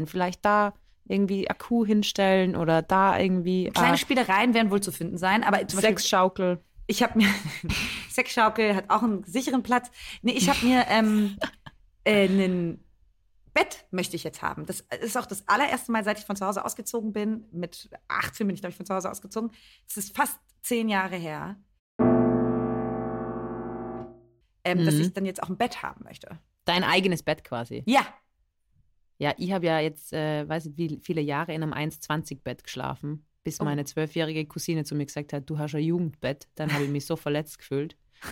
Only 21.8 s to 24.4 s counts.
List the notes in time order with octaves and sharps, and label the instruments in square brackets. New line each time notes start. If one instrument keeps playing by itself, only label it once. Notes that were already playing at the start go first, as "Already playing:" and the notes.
[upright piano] A#1 B2 A3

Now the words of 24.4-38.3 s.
ähm, dass Mhm. ich dann jetzt auch ein Bett haben möchte. Dein eigenes Bett quasi. Ja, Ja, ich habe ja jetzt, äh, weiß nicht, wie viele Jahre in einem 1,20-Bett geschlafen, bis Oh. meine zwölfjährige Cousine zu mir gesagt hat, du hast ein Jugendbett. Dann habe ich mich so verletzt gefühlt.